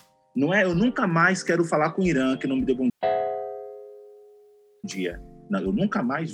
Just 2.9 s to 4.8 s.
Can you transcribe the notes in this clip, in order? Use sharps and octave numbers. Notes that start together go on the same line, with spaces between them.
G#4 C5 E5 F#5